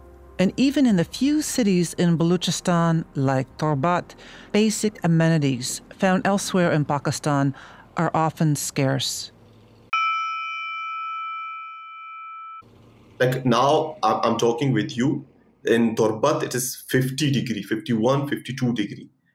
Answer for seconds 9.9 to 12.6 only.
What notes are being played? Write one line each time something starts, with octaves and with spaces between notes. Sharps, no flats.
E6 D7 D#7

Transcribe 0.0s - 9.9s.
And even in the few cities in Baluchistan, like Torbat, basic amenities found elsewhere in Pakistan are often scarce.